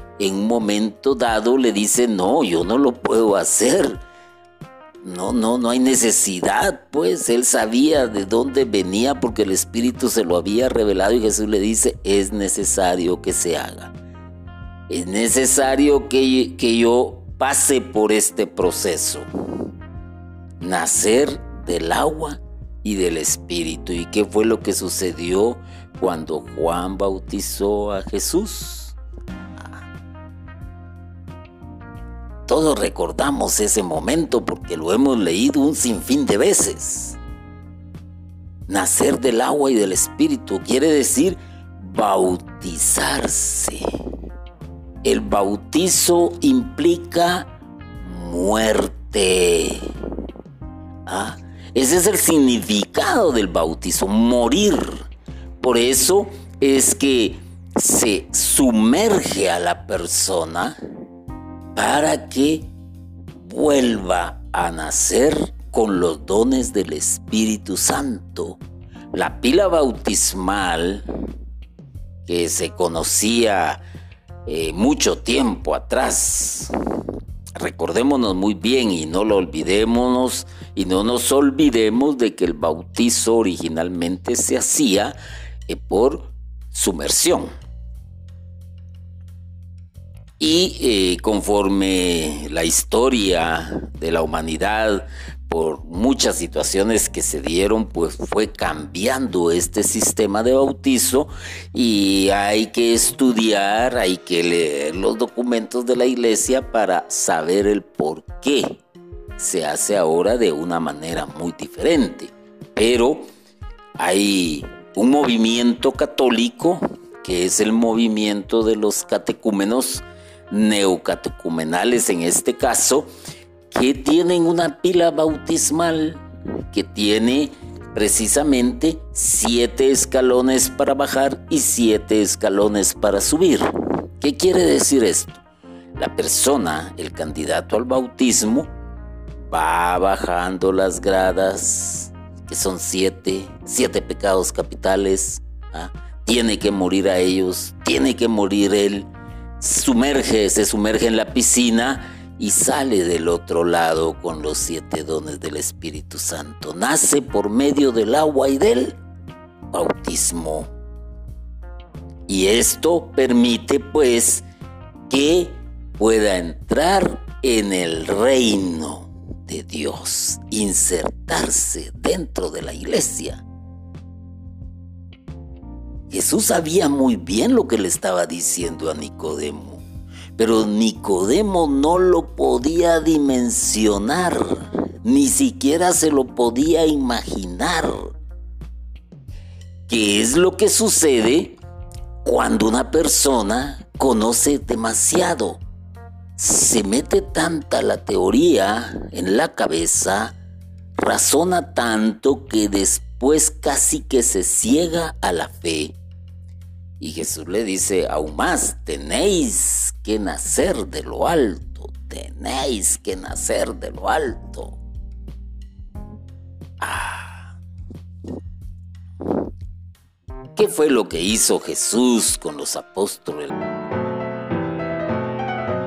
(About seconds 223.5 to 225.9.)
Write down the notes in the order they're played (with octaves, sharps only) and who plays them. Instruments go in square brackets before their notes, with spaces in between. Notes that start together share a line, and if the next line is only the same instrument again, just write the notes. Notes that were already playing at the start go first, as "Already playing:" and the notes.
Already playing: [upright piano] G2 D#3 F#3 A3 G5
E5
B2 F#3 A3 C4
E5
E2 C3 E3
E5
E5
D#5
B2 A3 C4
G5
F#5
E5
B2 F#3 C4 D#5